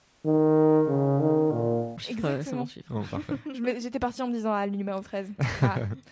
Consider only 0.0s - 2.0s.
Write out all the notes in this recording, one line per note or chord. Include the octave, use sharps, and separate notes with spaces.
D#3
C#3
D#3
A#2